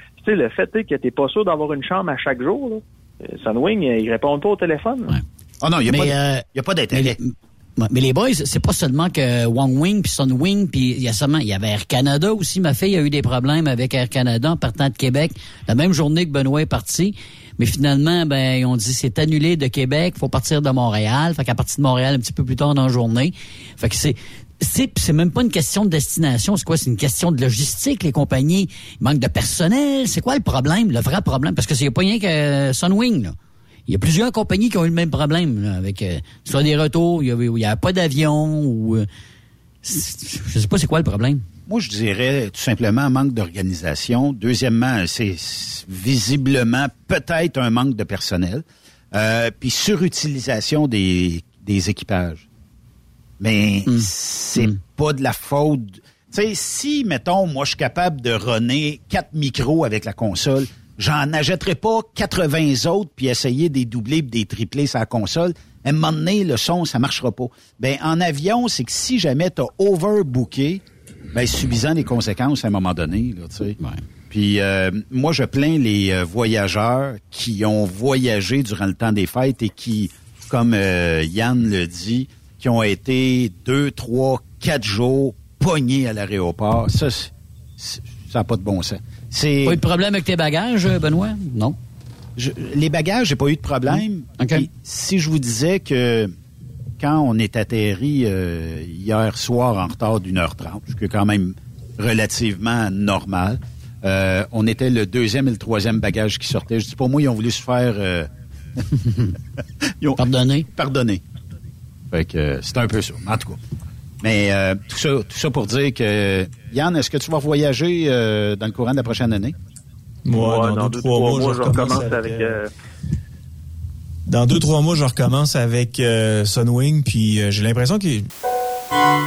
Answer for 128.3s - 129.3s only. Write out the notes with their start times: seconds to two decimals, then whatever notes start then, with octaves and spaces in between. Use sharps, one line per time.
128.43 B4 C5 F#5
128.91 D3 F#4 B4 C6 G7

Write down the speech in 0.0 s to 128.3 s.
Tu sais, le fait est que t'es pas sûr d'avoir une chambre à chaque jour, là. Euh, Sunwing, euh, ils répondent pas au téléphone. Ah non, il n'y a, Mais, pas de- euh, y a pas d'intérêt. mais les boys, c'est pas seulement que Wang Wing puis Sun Wing puis il y a seulement il y avait Air Canada aussi. Ma fille a eu des problèmes avec Air Canada en partant de Québec la même journée que Benoît est parti. Mais finalement, ben ils ont dit c'est annulé de Québec, faut partir de Montréal. Fait qu'à partir de Montréal un petit peu plus tard dans la journée. Fait que c'est c'est c'est même pas une question de destination, c'est quoi? C'est une question de logistique. Les compagnies il manque de personnel. C'est quoi le problème Le vrai problème? Parce que c'est pas rien que Sunwing là. Il y a plusieurs compagnies qui ont eu le même problème là, avec euh, soit des retours, il y avait, il y a pas d'avion ou euh, je sais pas c'est quoi le problème. Moi, je dirais tout simplement un manque d'organisation. Deuxièmement, c'est visiblement peut-être un manque de personnel. Euh, puis surutilisation des, des équipages. Mais c'est pas de la faute. Tu sais, si, mettons, moi, je suis capable de runner quatre micros avec la console, j'en achèterai pas 80 autres puis essayer des doublés puis des triplés sur la console. À un moment donné, le son, ça marchera pas. Ben, en avion, c'est que si jamais t'as overbooké, ben, subissant les conséquences à un moment donné, là, tu sais. Puis euh, moi, je plains les euh, voyageurs qui ont voyagé durant le temps des fêtes et qui, comme euh, Yann le dit, qui ont été deux, trois, quatre jours pognés à l'aéroport. Ça, ça n'a pas de bon sens. C'est Pas eu de problème avec tes bagages, euh, Benoît? Non. je- les bagages, j'ai pas eu de problème. Si je vous disais que quand on est atterri euh, hier soir en retard d'une heure trente, ce qui est quand même relativement normal, euh, on était le deuxième et le troisième bagage qui sortaient. Je dis pour moi, ils ont voulu se faire euh, ils ont Pardonnez. pardonner. Fait que euh, c'est un peu ça, en tout cas. Mais euh, tout ça, tout ça pour dire que Yann, est-ce que tu vas voyager euh, dans le courant de la prochaine année? Moi, Ouais, dans, deux, trois mois, je recommence avec... euh, Dans deux, trois mois, je recommence avec euh, Sunwing, puis euh, j'ai l'impression qu'ils...